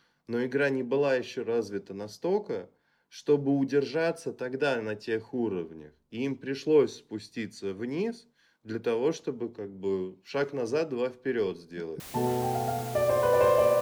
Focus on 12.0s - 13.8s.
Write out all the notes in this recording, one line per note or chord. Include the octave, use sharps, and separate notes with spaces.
B2 A3 A5
A5
G5
F5
F5
D5
C5
B4
D5
C5
D5